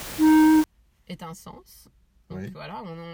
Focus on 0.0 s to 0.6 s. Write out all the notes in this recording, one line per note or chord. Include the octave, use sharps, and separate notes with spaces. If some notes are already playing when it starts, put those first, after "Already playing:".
D#4